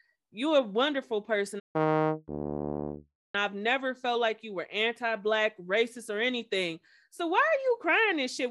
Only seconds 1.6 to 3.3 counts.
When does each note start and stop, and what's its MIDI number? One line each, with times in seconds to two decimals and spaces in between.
1.75 2.12 51
2.29 2.95 38